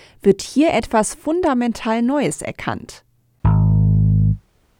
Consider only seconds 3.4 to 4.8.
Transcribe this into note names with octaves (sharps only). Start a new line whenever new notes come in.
G#1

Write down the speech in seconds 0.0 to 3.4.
wird hier etwas fundamental Neues erkannt.